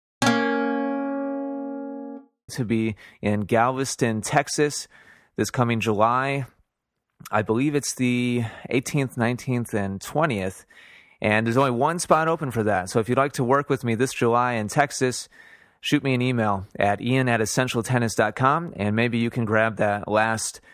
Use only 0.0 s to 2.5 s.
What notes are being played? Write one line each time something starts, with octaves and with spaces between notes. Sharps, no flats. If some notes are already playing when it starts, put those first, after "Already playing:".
A#3 C#4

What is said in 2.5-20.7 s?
to be in Galveston, Texas, this coming July. I believe it's the 18th, 19th, and 20th. And there's only one spot open for that. So if you'd like to work with me this July in Texas, shoot me an email at ian at essentialtennis.com and maybe you can grab that last